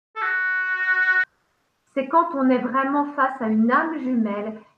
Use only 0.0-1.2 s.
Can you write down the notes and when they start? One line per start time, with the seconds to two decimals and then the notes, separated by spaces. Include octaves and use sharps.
0.16 A4
0.22 F#4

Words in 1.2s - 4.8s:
c'est quand on est vraiment face à une âme jumelle